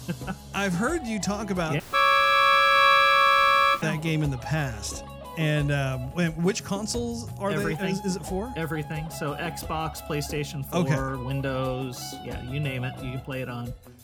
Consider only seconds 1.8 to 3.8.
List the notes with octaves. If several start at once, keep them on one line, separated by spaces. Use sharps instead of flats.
C#5 C#6 D6 E6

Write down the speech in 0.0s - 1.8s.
I've heard you talk about Yeah.